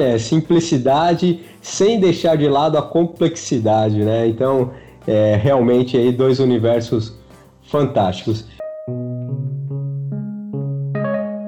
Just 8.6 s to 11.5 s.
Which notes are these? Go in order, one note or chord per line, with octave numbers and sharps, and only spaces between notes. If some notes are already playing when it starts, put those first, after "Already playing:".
Already playing: D#5
B2
C#3
C#3
G#3
C#3
G#3 D#5
C#5
D#5